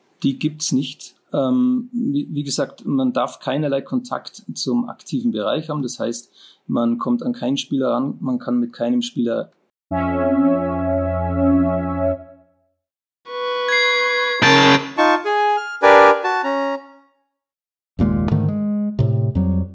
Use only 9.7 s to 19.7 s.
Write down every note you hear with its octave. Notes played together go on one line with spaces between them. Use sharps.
F2 C#4 E5
B4 C#6
G#6 C7
C#3 C#4 A#4 A5 G6 D7
D#4 F4 A5 C#6
G#4 G#5
F6
D4 G4 A#4 B4 D5 G#5
F#4 A5
C#4 A#5
F#1 D#2 A#2 G#3
G#2 D3 D#3 A3
G#3
A2 C3
F2 F#3 G3